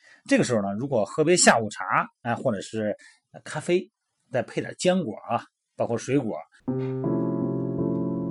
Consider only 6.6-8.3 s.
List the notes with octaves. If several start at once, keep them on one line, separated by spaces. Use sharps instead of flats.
C3
F3 A3 C#4 E4
C3
F3 A3 C#4 E4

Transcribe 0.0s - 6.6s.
这个时候呢，如果喝杯下午茶啊，或者是咖啡，再配点坚果啊，包括水果，